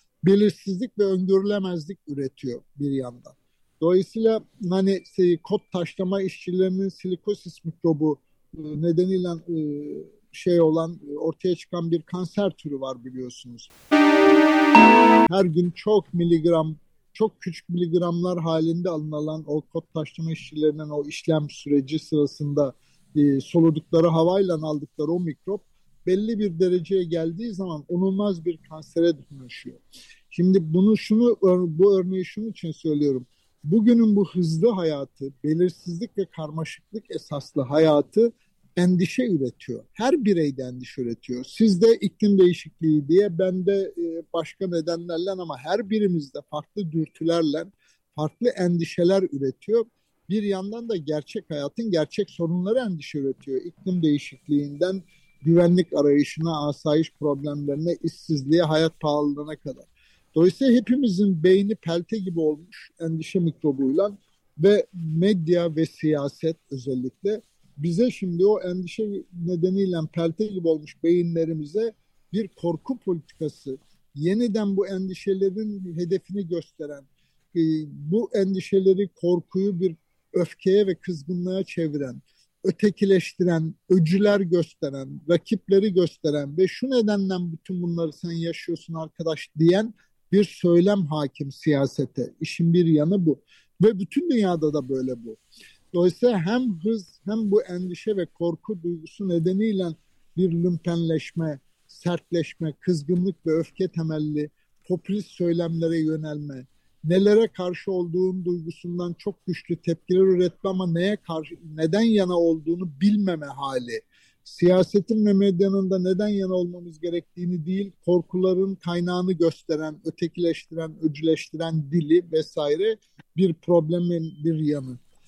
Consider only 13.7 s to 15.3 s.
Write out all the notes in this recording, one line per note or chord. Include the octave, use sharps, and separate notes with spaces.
D4 D#4 G4
A3 B3 E4 A#5